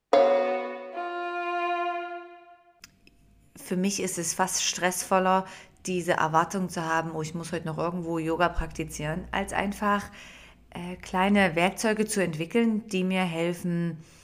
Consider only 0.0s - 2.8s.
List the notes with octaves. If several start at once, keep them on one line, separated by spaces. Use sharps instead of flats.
B3 F#4 C#5 F5
F4